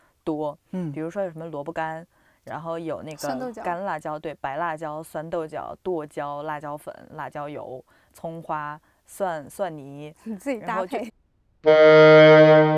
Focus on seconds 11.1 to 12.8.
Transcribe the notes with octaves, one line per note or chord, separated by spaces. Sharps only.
D#3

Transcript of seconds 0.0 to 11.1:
多，嗯比如说有什么萝卜干，然后有那个干辣椒，对，白辣椒、酸豆角、剁椒、辣椒粉、辣椒油、葱花、蒜蒜泥， 你自己然后就搭配。